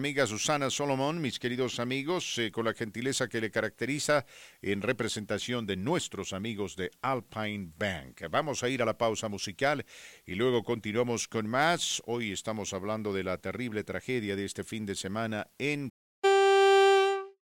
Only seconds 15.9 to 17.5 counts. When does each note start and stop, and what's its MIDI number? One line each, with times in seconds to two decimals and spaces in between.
16.24 17.27 67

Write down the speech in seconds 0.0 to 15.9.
amiga Susana Solomón, mis queridos amigos, eh, con la gentileza que le caracteriza en representación de nuestros amigos de Alpine Bank. Vamos a ir a la pausa musical y luego continuamos con más. Hoy estamos hablando de la terrible tragedia de este fin de semana en